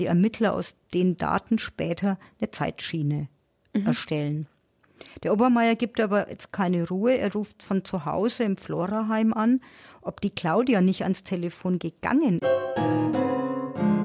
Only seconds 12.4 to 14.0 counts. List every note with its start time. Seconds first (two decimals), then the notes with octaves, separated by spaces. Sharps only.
12.42 F#4 C5 C#5 E5 G5
12.76 A#2 D#3 E3 G#5
13.13 C#3 C4 B4 F#5
13.75 D3 F3 G#3